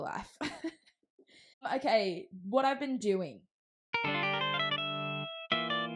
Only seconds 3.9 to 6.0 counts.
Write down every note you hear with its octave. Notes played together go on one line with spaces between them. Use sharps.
A#4
D3 G3 D4 A4
F4
G4
A#4
C5
F5
E5
D5
E5
E3 A#3 F4 E5
D5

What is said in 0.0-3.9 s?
life. Okay, what I've been doing.